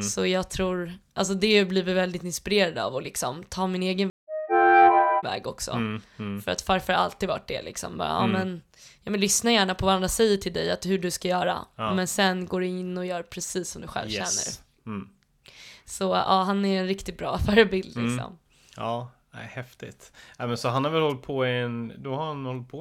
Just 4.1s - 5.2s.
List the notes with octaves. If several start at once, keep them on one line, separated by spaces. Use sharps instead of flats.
D#5
F4 A4 G5
D#5 G5 B5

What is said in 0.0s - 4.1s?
Så jag tror, alltså det blir vi väldigt inspirerade av och liksom ta min egen